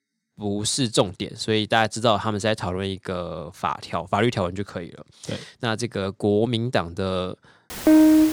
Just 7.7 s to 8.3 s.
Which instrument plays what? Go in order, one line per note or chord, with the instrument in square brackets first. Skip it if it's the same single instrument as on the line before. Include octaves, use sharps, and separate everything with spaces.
[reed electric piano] D#4